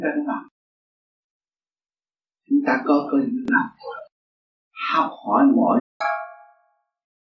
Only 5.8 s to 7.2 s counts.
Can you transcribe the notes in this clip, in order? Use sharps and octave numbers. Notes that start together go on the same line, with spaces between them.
E5 F5 G#5 C#6 D6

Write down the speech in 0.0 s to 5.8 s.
ta có làm. Chúng ta có cơ làm. Học hỏi mọi